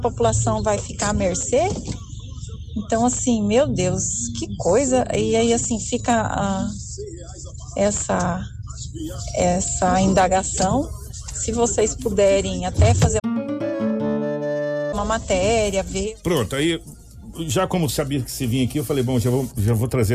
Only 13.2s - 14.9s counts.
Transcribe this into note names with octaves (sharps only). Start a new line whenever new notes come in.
A#3
C#4
D4
C#4 E4 D5
C#5
A3 C#4
D5
D3 D5
D5
D5